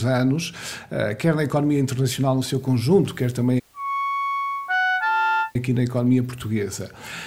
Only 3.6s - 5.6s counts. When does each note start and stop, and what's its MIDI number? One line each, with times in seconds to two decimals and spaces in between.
3.76 4.72 85
4.69 4.97 78
5.02 5.43 81
5.02 5.43 89